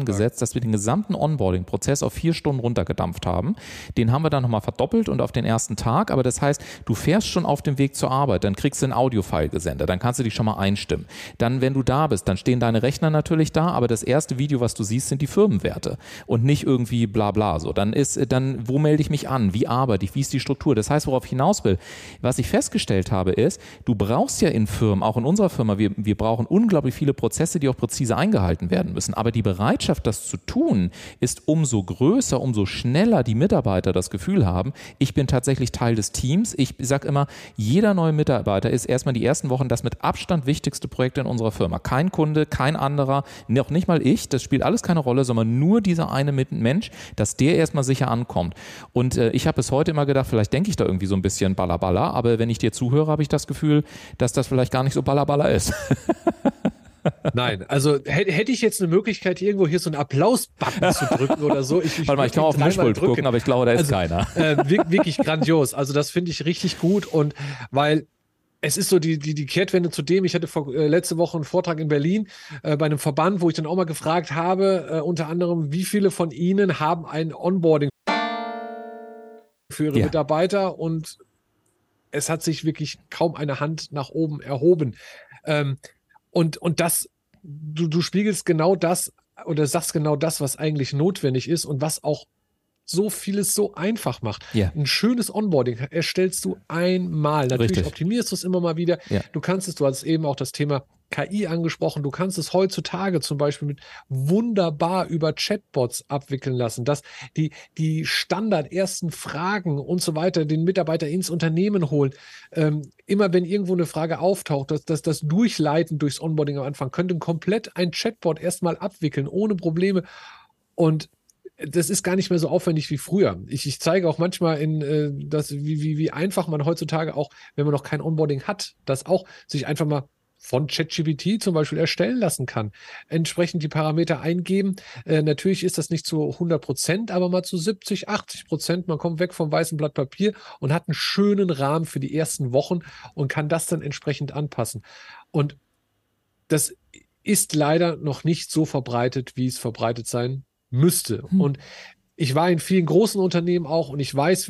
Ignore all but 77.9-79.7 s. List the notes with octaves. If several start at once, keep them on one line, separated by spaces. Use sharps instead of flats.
A3 A#3 D4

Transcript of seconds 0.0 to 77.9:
gesetzt, dass wir den gesamten Onboarding-Prozess auf vier Stunden runtergedampft haben. Den haben wir dann nochmal verdoppelt und auf den ersten Tag. Aber das heißt, du fährst schon auf dem Weg zur Arbeit, dann kriegst du ein Audio-File gesendet, dann kannst du dich schon mal einstimmen. Dann, wenn du da bist, dann stehen deine Rechner natürlich da, aber das erste Video, was du siehst, sind die Firmenwerte und nicht irgendwie bla bla so. Dann ist, dann, wo melde ich mich an? Wie arbeite ich? Wie ist die Struktur? Das heißt, worauf ich hinaus will, was ich festgestellt habe, ist, du brauchst ja in Firmen, auch in unserer Firma, wir, wir brauchen unglaublich viele Prozesse, die auch präzise eingehalten werden müssen. Aber die Bereitschaft, das zu tun, ist umso größer, umso schneller die Mitarbeiter das Gefühl haben, ich bin tatsächlich Teil des Teams. Ich sage immer, jeder neue Mitarbeiter ist erstmal die ersten Wochen das mit Abstand wichtigste Projekt in unserer Firma. Kein Kunde, kein anderer, noch nicht mal ich, das spielt alles keine Rolle, sondern nur dieser eine Mensch, dass der erstmal sicher ankommt. Und äh, ich habe bis heute immer gedacht, vielleicht denke ich da irgendwie so ein bisschen ballerballer, aber wenn ich dir zuhöre, habe ich das Gefühl, dass das vielleicht gar nicht so ballerballer ist. Nein, also hätte ich jetzt eine Möglichkeit, irgendwo hier so einen Applaus-Button zu drücken oder so. Ich, ich Warte mal, ich kann auf den Mischpult gucken, aber ich glaube, da ist also, keiner. Äh, wirklich grandios. Also das finde ich richtig gut und weil es ist so die, die, die Kehrtwende zu dem, ich hatte vor, äh, letzte Woche einen Vortrag in Berlin äh, bei einem Verband, wo ich dann auch mal gefragt habe, äh, unter anderem, wie viele von Ihnen haben ein Onboarding